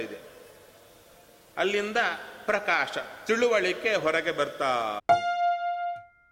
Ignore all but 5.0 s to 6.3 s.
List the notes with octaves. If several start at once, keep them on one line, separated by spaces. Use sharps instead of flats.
F5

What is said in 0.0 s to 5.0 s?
ಇದೆ. ಅಲ್ಲಿಂದ ಪ್ರಕಾಶ, ತಿಳುವಳಿಕೆ ಹೊರಗೆ ಬರ್ತಾ